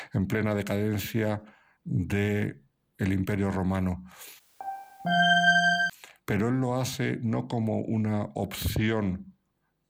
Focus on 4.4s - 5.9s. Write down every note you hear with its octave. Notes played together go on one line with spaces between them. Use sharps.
G5
F3 F5 G6